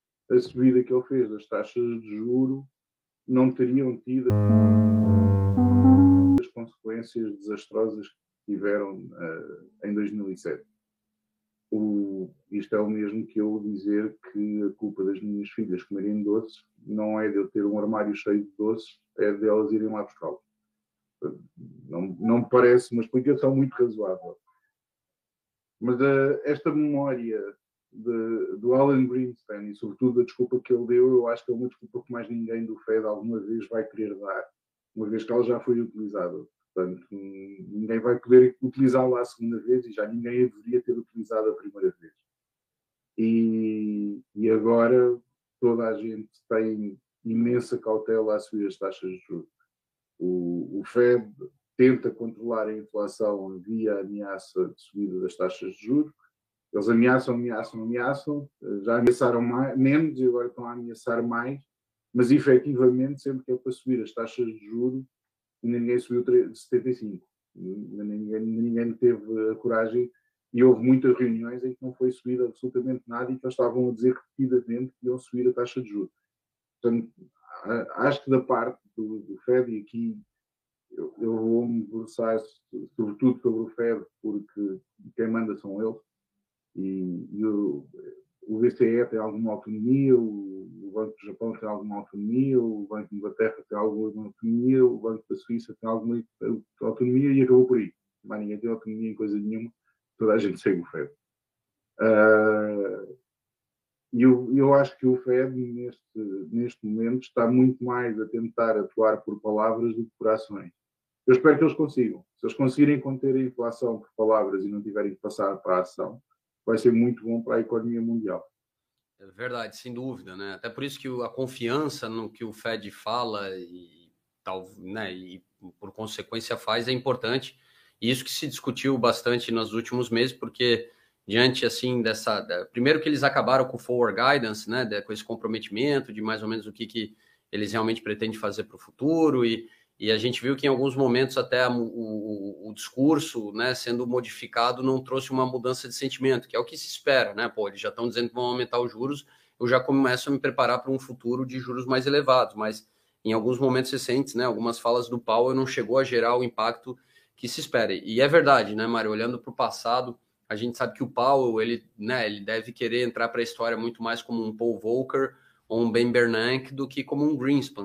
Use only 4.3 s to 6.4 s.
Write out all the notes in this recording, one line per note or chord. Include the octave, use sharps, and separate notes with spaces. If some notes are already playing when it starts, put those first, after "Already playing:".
Already playing: G#2
A3
G2
G2 B3
B3
C4
C#4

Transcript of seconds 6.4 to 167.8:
as consequências desastrosas que tiveram uh, em 2007. O, isto é o mesmo que eu dizer que a culpa das minhas filhas comerem doces não é de eu ter um armário cheio de doces, é de elas irem lá buscá-los. Não, não me parece uma explicação muito razoável. Mas uh, esta memória de, do Alan Greenspan e, sobretudo, a desculpa que ele deu, eu acho que é uma desculpa que mais ninguém do Fed alguma vez vai querer dar, uma vez que ela já foi utilizada. Portanto, ninguém vai poder utilizá-la a segunda vez e já ninguém a deveria ter utilizado a primeira vez. E, e agora toda a gente tem imensa cautela a subir as taxas de juros. O, o Fed tenta controlar a inflação via ameaça de subida das taxas de juros. Eles ameaçam, ameaçam, ameaçam, já ameaçaram mais, menos e agora estão a ameaçar mais, mas efetivamente, sempre que é para subir as taxas de juros, ninguém subiu de 75. Ninguém, ninguém teve a coragem e houve muitas reuniões em que não foi subido absolutamente nada e que eles estavam a dizer repetidamente que iam subir a taxa de juros. Portanto, acho que da parte do, do FED, e aqui eu, eu vou me debruçar sobretudo sobre o FED, porque quem manda são eles, e, e o, o BCE tem alguma autonomia, o, o, Banco do Japão tem alguma autonomia, o Banco de Inglaterra tem alguma autonomia, o Banco da Suíça tem alguma autonomia e acabou por aí. Mas ninguém tem autonomia em coisa nenhuma, toda a gente segue o FED. Uh, e eu, eu acho que o FED, neste, neste momento, está muito mais a tentar atuar por palavras do que por ações. Eu espero que eles consigam. Se eles conseguirem conter a inflação por palavras e não tiverem que passar para a ação, vai ser muito bom para a economia mundial. É verdade, sem dúvida, né? Até por isso que a confiança no que o Fed fala e tal, né, e por consequência faz é importante. E isso que se discutiu bastante nos últimos meses, porque diante assim dessa, da, primeiro que eles acabaram com o forward guidance, né, com esse comprometimento de mais ou menos o que, que eles realmente pretendem fazer para o futuro e e a gente viu que em alguns momentos até o, o, o, discurso, né, sendo modificado, não trouxe uma mudança de sentimento, que é o que se espera, né? Pô, eles já estão dizendo que vão aumentar os juros, eu já começo a me preparar para um futuro de juros mais elevados, mas em alguns momentos recentes, né, algumas falas do Powell não chegou a gerar o impacto que se espera. E é verdade, né, Mário? Olhando para o passado, a gente sabe que o Powell, ele, né, ele deve querer entrar para a história muito mais como um Paul Volcker ou um Ben Bernanke do que como um Greenspan,